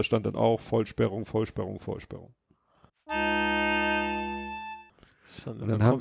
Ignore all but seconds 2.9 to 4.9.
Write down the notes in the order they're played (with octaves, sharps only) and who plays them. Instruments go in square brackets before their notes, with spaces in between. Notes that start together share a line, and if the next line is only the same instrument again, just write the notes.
[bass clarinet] C#2 [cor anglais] D#4 [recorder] A5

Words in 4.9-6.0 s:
Dann, und dann, dann haben